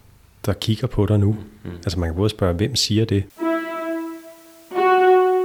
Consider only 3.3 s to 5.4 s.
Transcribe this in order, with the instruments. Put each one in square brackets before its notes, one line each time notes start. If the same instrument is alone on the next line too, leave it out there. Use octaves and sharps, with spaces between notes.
[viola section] E4
F#4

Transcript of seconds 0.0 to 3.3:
der kigger på dig nu. Mm. Altså man kan både spørge, hvem siger det?